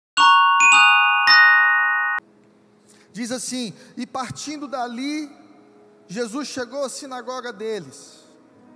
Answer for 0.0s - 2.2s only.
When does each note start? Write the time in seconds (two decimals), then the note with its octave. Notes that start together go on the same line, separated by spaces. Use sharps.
0.17 A#5 C#6 F#6 F7
0.60 D#7
0.72 G#5 D#6 F#6 F7
1.27 C6 D#6 F#6 A#6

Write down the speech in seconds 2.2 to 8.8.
Diz assim: E partindo dali, Jesus chegou à sinagoga deles.